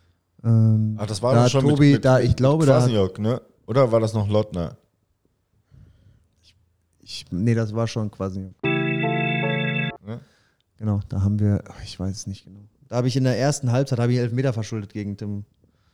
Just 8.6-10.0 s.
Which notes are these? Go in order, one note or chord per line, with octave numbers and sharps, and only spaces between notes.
C#3 E3 A3 E4 G4
F4 A4
A4 C#5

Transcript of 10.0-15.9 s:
Ne? Genau, da haben wir, ich weiß es nicht genau. Da habe ich in der ersten Halbzeit habe ich elf Meter verschuldet gegen Tim.